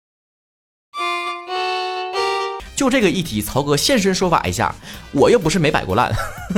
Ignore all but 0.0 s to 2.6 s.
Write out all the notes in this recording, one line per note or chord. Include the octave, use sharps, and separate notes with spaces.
F4 D6
F#4 A4
G4 A#4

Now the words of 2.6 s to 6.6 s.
就这个议题，曹哥现身说法一下。我又不是没摆过烂，